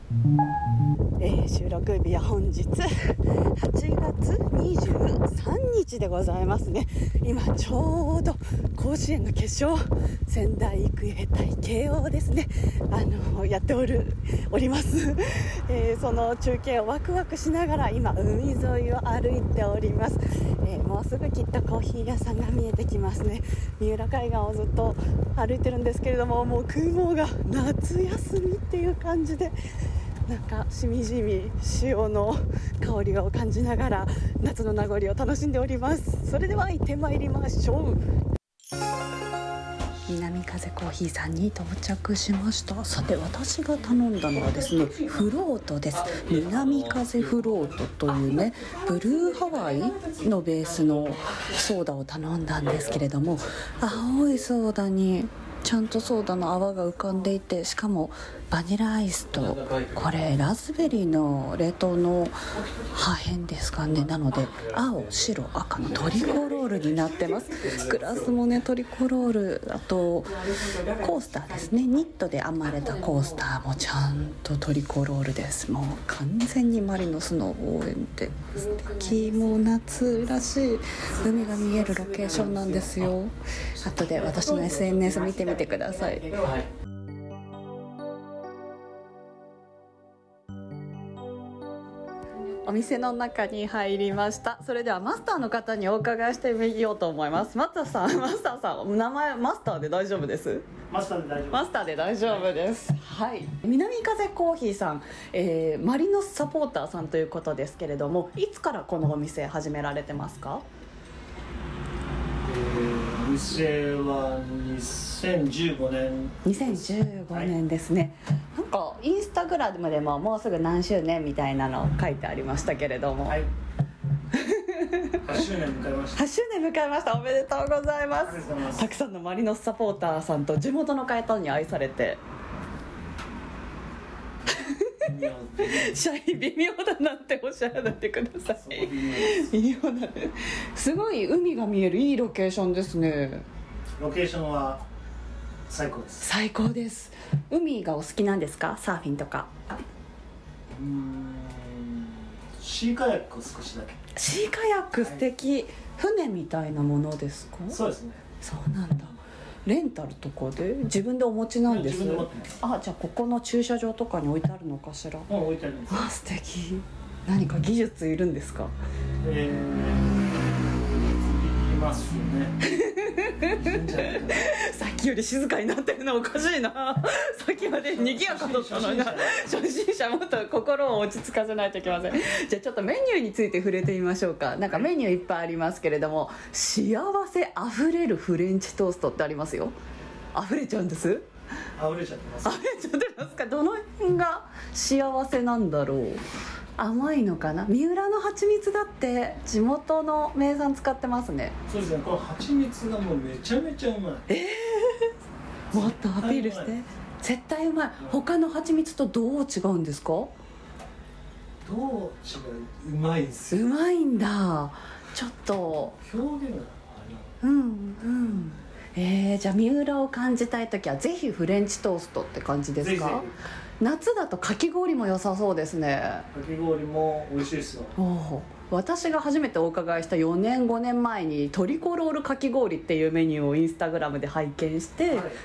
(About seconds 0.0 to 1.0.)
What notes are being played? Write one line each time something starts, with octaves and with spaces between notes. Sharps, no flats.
A#2
D3
G#5
D2
A#2
D3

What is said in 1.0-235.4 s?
えー、収録日は本日 8月23日。でございますね。今ちょうど甲子園の決勝仙台育英対慶応ですね。あのやっておるおります、えー、その中継をワクワクしながら今海沿いを歩いております、えー、もうすぐきっとコーヒー屋さんが見えてきますね。三浦海岸をずっと歩いてるんですけれどももう雲が夏休みっていう感じでなんかしみじみ潮の香りを感じながら夏の名残を楽しんでおります。それでは行ってまいりましょう。南風コーヒーさんに到着しました。さて私が頼んだのはですねフロートです。南風フロートというねブルーハワイのベースのソーダを頼んだんですけれども青いソーダにちゃんとソーダの泡が浮かんでいてしかもバニラアイスとこれラズベリーの冷凍の破片ですかね。なので青白赤のトリコロールになってます。グラスもねトリコロールあとコースターですね。ニットで編まれたコースターもちゃんとトリコロールです。もう完全にマリノスの応援で素敵。もう夏らしい海が見えるロケーションなんですよ。後で私の SNS 見てみてください、お店の中に入りました。それではマスターの方にお伺いしてみようと思います。マスターさん マスターさん名前マスターで大丈夫です？マスターで大丈夫マスターで大丈夫です。はい。南風コーヒーさん、えー、マリノスサポーターさんということですけれどもいつからこのお店始められてますか？お店は2015年2015年ですね、はい、なんかインスタグラムでももうすぐ何周年みたいなの書いてありましたけれども。はい。8周年迎えました。8周年迎えました。おめでとうございます。たくさんのマリノスサポーターさんと地元の方に愛されてシャイ微妙だなんておっしゃらないでください。微妙だね。すごい海が見える。いいロケーションですね。ロケーションは最高です。最高です。海がお好きなんですか？サーフィンとか。うーん。シーカヤックを少しだけ。シーカヤック素敵、船みたいなものですか？そうですね。そうなんだレンタルとかで自分でお持ちなんです？あじゃあここの駐車場とかに置いてあるのかしら？もう置いてあ素敵。何か技術いるんですか？えー、いますね。いいんじゃないかなさっきより静かになってるのおかしいな。さっきまで賑やかだったのにな。初心者もっと心を落ち着かせないといけません。じゃあちょっとメニューについて触れてみましょうか。なんかメニューいっぱいありますけれども幸せあふれるフレンチトーストってありますよ。溢れちゃうんです？溢れちゃってます。溢れちゃってますか？どの辺が幸せなんだろう？甘いのかな？三浦の蜂蜜だって地元の名産使ってますね。そうですねこの蜂蜜がもうめちゃめちゃうまい。もっとアピールして。絶対うまい。他の蜂蜜とどう違うんですか？どう違う？うまいんですよ。うまいんだ。ちょっと。表現があうんうん。えー、じゃあ三浦を感じたい時はぜひフレンチトーストって感じですか？ぜひぜ夏だとかき氷も良さそうですね。れかき氷も美味しいですよ。私が初めてお伺いした4年5年前にトリコロールかき氷っていうメニューをインスタグラムで拝見して、はい。